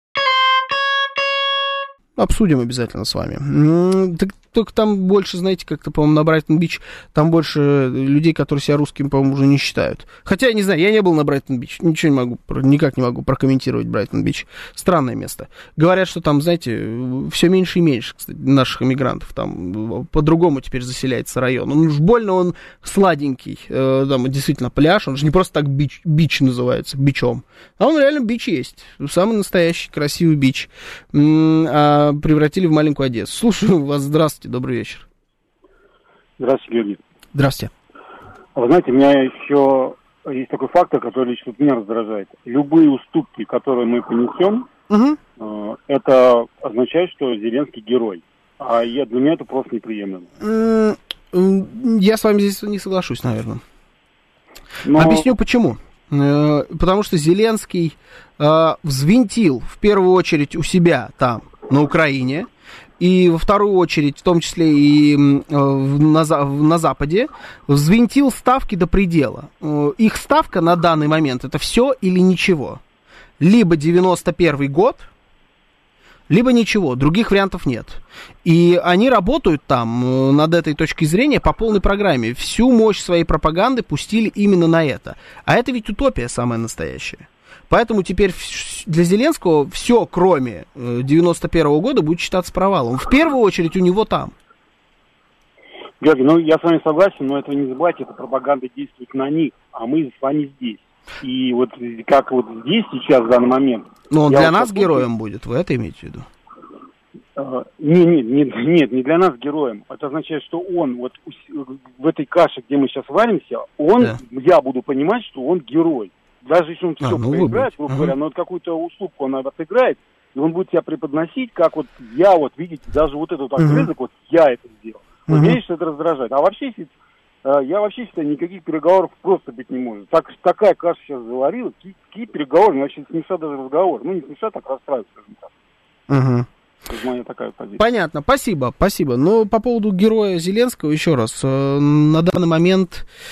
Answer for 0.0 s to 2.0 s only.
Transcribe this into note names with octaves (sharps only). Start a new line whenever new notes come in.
C#5
C5
C#5
C#5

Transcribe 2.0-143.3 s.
Обсудим обязательно с вами. Так только там больше, знаете, как-то, по-моему, на Брайтон-Бич, там больше людей, которые себя русскими, по-моему, уже не считают. Хотя, я не знаю, я не был на Брайтон-Бич, ничего не могу, никак не могу прокомментировать Брайтон-Бич. Странное место. Говорят, что там, знаете, все меньше и меньше, кстати, наших иммигрантов. Там по-другому теперь заселяется район. Он уж больно он сладенький. Э, там действительно пляж, он же не просто так бич, бич называется, бичом. А он реально бич есть. Самый настоящий красивый бич. А превратили в маленькую Одессу. Слушаю вас, здравствуйте. Здравствуйте, добрый вечер. Здравствуйте, Георгий. Здравствуйте. Вы знаете, у меня еще есть такой фактор, который лично меня раздражает. Любые уступки, которые мы понесем, угу. это означает, что Зеленский герой. А я, для меня это просто неприемлемо. Я с вами здесь не соглашусь, наверное. Но... Объясню почему. Э, потому что Зеленский э, взвинтил в первую очередь у себя там, на Украине, и во вторую очередь, в том числе и э, на, на Западе, взвинтил ставки до предела. Э, их ставка на данный момент это все или ничего. Либо 91 год, либо ничего, других вариантов нет. И они работают там э, над этой точки зрения по полной программе. Всю мощь своей пропаганды пустили именно на это. А это ведь утопия самая настоящая. Поэтому теперь для Зеленского все, кроме 91 -го года, будет считаться провалом. В первую очередь у него там. Георгий, ну я с вами согласен, но этого не забывайте, эта пропаганда действует на них, а мы с вами здесь. И вот как вот здесь сейчас, в данный момент... Но он для вот нас героем будет, вы это имеете в виду? Uh, нет, нет, нет, нет, не для нас героем. Это означает, что он вот в этой каше, где мы сейчас варимся, он, да. я буду понимать, что он герой. Даже если он а, все ну, проиграет, грубо ага. говоря, но вот какую-то уступку он отыграет, и он будет себя преподносить, как вот я вот, видите, даже вот этот отрезок, вот я это сделал. Вот uh что это раздражает. А вообще, если, э, я вообще считаю, никаких переговоров просто быть не может. Так, такая каша сейчас заварилась, какие, какие переговоры, вообще смешат даже разговор. Ну, не смешат, так расстраивают, скажем так. Моя такая позиция. Понятно, спасибо, спасибо. Но по поводу героя Зеленского, еще раз, э, на данный момент